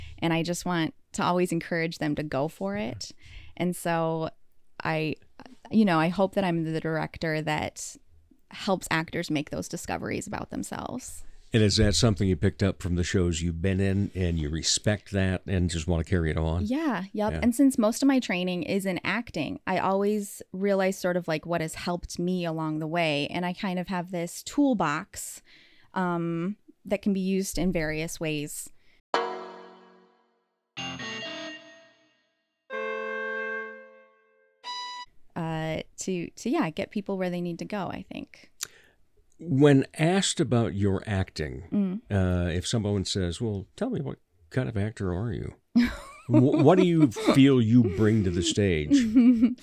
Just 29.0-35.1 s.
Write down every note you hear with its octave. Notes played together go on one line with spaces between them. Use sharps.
F#3 A#3 E4
F2 C3 F7
B2 A3 A#6
D#4 E5
A3 C5
B5